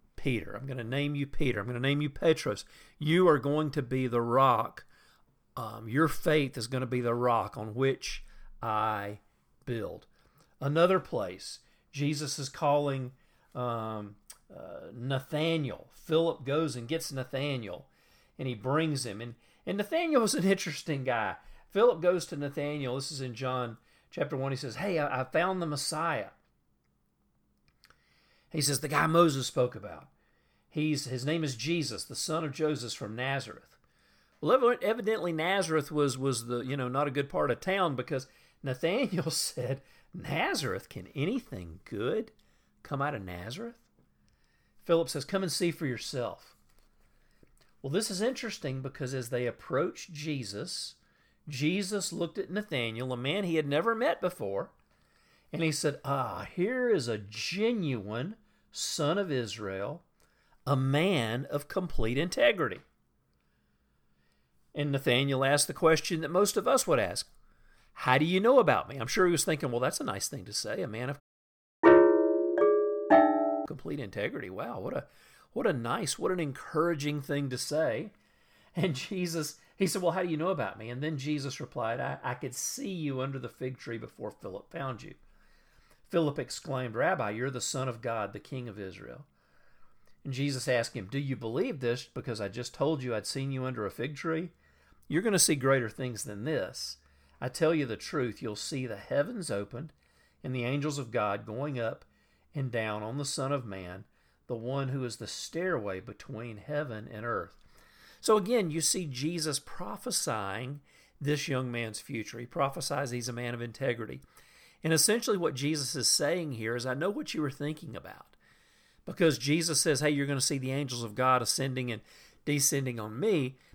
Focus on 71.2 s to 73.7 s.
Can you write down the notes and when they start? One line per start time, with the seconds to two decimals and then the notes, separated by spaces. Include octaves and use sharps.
71.83 E4 F4 G#4 B4 C#5 D#5
72.58 G#4 D5
73.10 D4 D#4 D5 E5 G5 E6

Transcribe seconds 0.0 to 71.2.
Peter. I'm going to name you Peter. I'm going to name you Petros. You are going to be the rock. Um, your faith is going to be the rock on which I build. Another place, Jesus is calling um, uh, Nathaniel. Philip goes and gets Nathaniel, and he brings him. And and Nathaniel was an interesting guy. Philip goes to Nathaniel. This is in John chapter one. He says, "Hey, I, I found the Messiah." He says the guy Moses spoke about. He's his name is Jesus, the son of Joseph from Nazareth. Well, evidently Nazareth was was the you know not a good part of town because Nathaniel said, "Nazareth, can anything good come out of Nazareth?" Philip says, "Come and see for yourself." Well, this is interesting because as they approached Jesus, Jesus looked at Nathanael, a man he had never met before, and he said, Ah, here is a genuine son of Israel, a man of complete integrity. And Nathaniel asked the question that most of us would ask How do you know about me? I'm sure he was thinking, Well, that's a nice thing to say, a man of